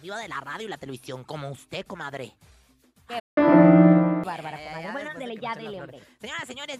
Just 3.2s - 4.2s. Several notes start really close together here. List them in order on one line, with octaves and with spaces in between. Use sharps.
D4 E4 D#3 F3